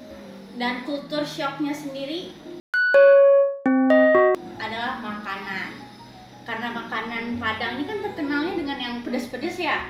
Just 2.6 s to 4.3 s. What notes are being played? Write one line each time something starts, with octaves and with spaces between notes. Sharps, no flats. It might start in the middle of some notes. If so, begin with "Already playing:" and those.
F#6
C#5
C4
D#5
F#4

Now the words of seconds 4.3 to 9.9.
adalah makanan. Karena makanan Padang ini kan terkenalnya dengan yang pedas-pedas ya.